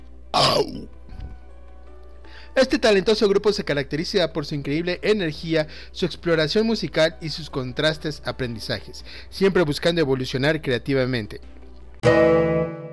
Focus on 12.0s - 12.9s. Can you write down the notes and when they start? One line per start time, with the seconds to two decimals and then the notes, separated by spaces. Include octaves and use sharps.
12.03 D2 E3 D#5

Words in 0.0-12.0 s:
¡Au! Este talentoso grupo se caracteriza por su increíble energía, su exploración musical y sus contrastes aprendizajes, siempre buscando evolucionar creativamente.